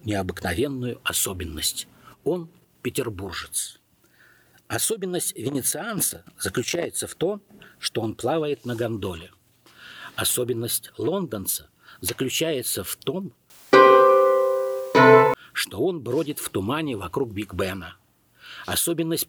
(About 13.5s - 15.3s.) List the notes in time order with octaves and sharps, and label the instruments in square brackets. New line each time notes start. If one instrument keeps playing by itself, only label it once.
[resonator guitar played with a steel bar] G4 B4 C5
C3 A4 B4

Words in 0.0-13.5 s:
необыкновенную особенность. Он петербуржец. Особенность венецианца заключается в том, что он плавает на гондоле. Особенность лондонца заключается в том,